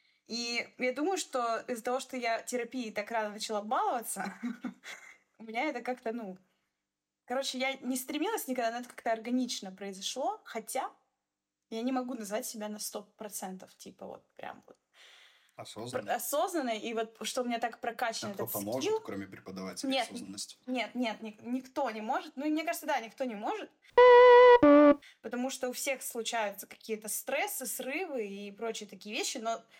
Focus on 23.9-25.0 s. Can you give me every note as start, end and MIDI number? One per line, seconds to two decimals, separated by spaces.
23.98 24.56 71
24.63 24.91 62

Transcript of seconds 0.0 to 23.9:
и я думаю, что из-за того, что я терапией так рано начала баловаться, у меня это как-то, ну... Короче, я не стремилась никогда, но это как-то органично произошло, хотя я не могу назвать себя на сто процентов, типа вот прям вот Осознанно. Осознанно, и вот что у меня так прокачан а этот кто поможет, скилл. кроме преподавателя нет, осознанности? Нет, нет, ни, никто не может. Ну, мне кажется, да, никто не может,